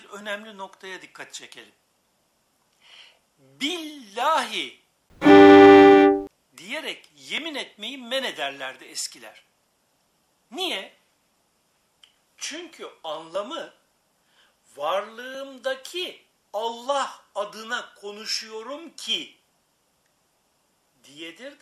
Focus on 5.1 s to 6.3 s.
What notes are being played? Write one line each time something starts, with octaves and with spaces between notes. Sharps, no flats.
D4 G4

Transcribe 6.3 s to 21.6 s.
diyerek yemin etmeyi men ederlerdi eskiler. Niye? Çünkü anlamı varlığımdaki Allah adına konuşuyorum ki diyedir